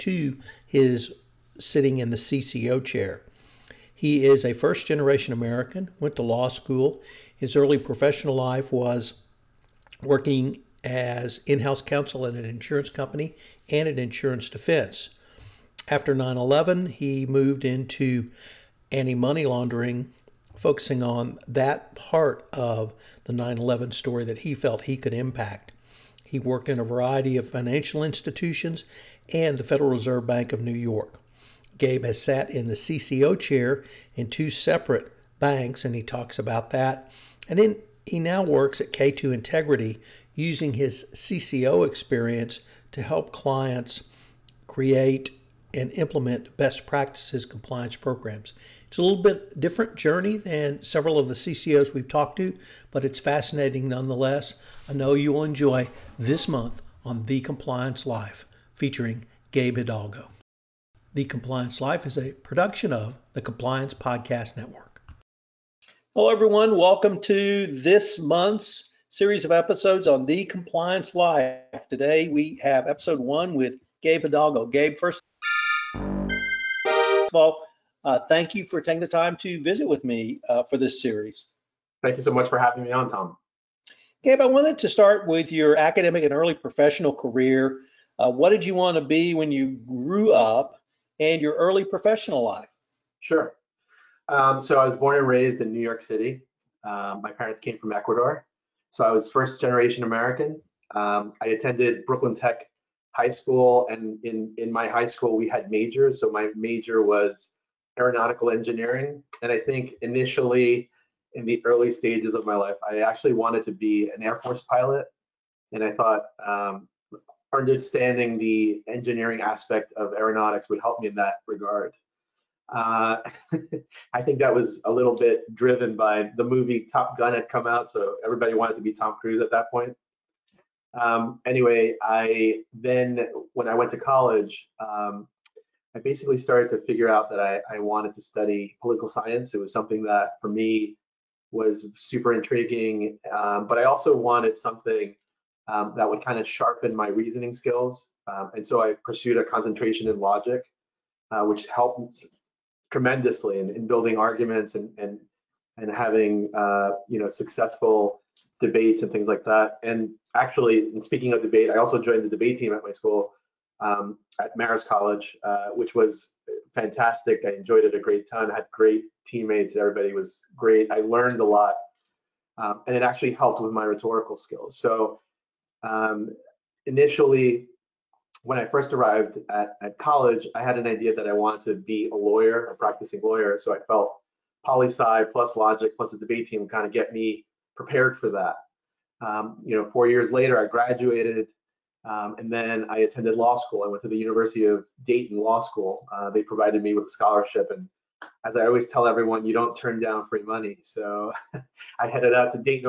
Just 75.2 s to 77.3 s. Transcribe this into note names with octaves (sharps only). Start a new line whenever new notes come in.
D#6 F6 A6 C#7 D7
G1
G6 C7
G4 A#4 D#5 G5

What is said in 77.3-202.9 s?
of all, uh, thank you for taking the time to visit with me uh, for this series. Thank you so much for having me on, Tom. Gabe, I wanted to start with your academic and early professional career. Uh, what did you want to be when you grew up and your early professional life? Sure. Um, so I was born and raised in New York City. Um, my parents came from Ecuador. So I was first generation American. Um, I attended Brooklyn Tech High School, and in, in my high school, we had majors. So my major was aeronautical engineering. And I think initially, in the early stages of my life, I actually wanted to be an Air Force pilot. And I thought um, understanding the engineering aspect of aeronautics would help me in that regard. Uh, I think that was a little bit driven by the movie Top Gun had come out, so everybody wanted to be Tom Cruise at that point. Um, anyway, I then when I went to college, um, I basically started to figure out that I, I wanted to study political science. It was something that for me was super intriguing, um, but I also wanted something um, that would kind of sharpen my reasoning skills. Um, and so I pursued a concentration in logic, uh, which helped tremendously in, in building arguments and and and having uh, you know successful debates and things like that. And actually, in speaking of debate, I also joined the debate team at my school um, at Marist College, uh, which was fantastic. I enjoyed it a great ton. Had great teammates. Everybody was great. I learned a lot, um, and it actually helped with my rhetorical skills. So um, initially, when I first arrived at, at college, I had an idea that I wanted to be a lawyer, a practicing lawyer. So I felt poli sci plus logic plus the debate team kind of get me prepared for that. Um, you know, four years later, I graduated, um, and then I attended law school. I went to the University of Dayton Law School. Uh, they provided me with a scholarship, and as I always tell everyone, you don't turn down free money. So I headed out to Dayton,